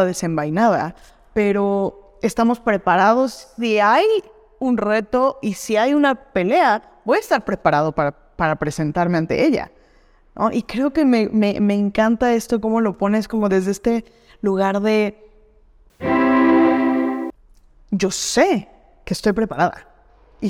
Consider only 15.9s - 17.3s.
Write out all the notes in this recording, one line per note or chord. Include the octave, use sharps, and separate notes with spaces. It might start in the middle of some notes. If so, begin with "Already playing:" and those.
C4 C#4 E4 G4 C5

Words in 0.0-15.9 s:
desenvainada, pero estamos preparados. Si hay un reto y si hay una pelea, voy a estar preparado para, presentarme ante ella. Y creo que me, me, encanta esto, cómo lo pones como desde este lugar de